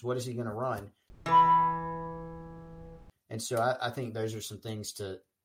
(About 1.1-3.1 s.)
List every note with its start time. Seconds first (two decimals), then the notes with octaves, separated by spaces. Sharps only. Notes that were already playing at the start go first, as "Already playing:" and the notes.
1.26 E3 B4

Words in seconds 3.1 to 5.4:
And so I, I, think those are some things to